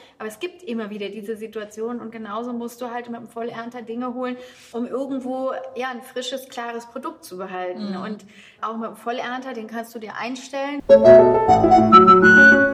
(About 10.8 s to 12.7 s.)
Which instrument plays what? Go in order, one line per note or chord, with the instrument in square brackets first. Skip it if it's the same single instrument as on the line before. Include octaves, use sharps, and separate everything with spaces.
[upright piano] A3 [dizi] C#5
[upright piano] B2 [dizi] E5
[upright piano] A4
A4
[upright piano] A1 [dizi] F#5
[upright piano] E4
[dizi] F#5
[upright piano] A2
[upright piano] F#3 [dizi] E6
[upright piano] F#3 [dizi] E6
[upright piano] A2 [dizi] F#6
[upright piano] C#4
C#4